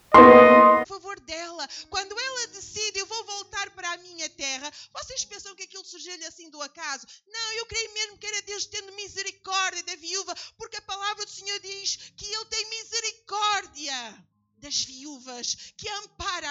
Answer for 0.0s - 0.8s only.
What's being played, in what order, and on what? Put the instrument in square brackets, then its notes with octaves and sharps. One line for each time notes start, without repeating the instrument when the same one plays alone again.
[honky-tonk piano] A#3 B3 [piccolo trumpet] D#5 [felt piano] C6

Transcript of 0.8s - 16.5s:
favor dela. Quando ela decide, eu vou voltar para a minha terra, vocês pensam que aquilo surgiu-lhe assim do acaso? Não, eu creio mesmo que era Deus tendo misericórdia da viúva, porque a palavra do Senhor diz que Ele tem misericórdia das viúvas, que ampara